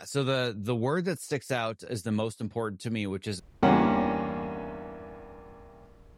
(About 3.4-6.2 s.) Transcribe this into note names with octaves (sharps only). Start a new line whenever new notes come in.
E2 G2 A#3 C#4 F#5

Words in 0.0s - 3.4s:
So the, the word that sticks out is the most important to me, which is